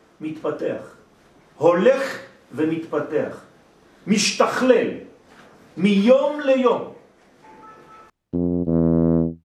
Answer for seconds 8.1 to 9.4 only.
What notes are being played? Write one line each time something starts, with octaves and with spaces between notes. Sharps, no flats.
F2
E2